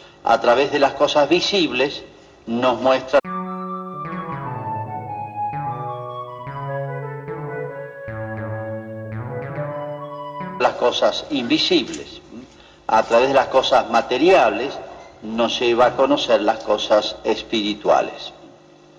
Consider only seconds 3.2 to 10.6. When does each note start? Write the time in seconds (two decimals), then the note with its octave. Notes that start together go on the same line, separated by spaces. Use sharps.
3.25 F#3 D6
3.45 E6
3.65 D6
3.84 D6
3.93 D3
4.05 E3 C#6
4.12 F#3
4.18 E3
4.26 B5
4.32 C#3
4.39 B5
4.45 B2 A5
4.55 A2
4.66 G#2
4.75 A2
4.85 C#3 F#5
4.96 E3
5.05 G#2 G#5
5.16 A2
5.26 G#2
5.39 A2
5.53 D3
5.66 B2 D6
5.87 C#6
6.06 C#6
6.26 B5
6.46 C#3 B5
6.67 C#5
6.87 B4
7.00 A4
7.27 E3 A4
7.37 D3
7.47 C#3 B4
7.68 C#5
8.08 A2
8.37 G#2
8.48 A2 C#5
9.04 G#2
9.12 A2
9.20 B2
9.28 C#3 B4
9.42 C#3 C#5
9.49 E3
9.55 D3 D5
9.68 B5
10.00 C#6
10.08 B5
10.40 F#3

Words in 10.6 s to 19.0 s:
las cosas invisibles. A través de las cosas materiales nos lleva a conocer las cosas espirituales.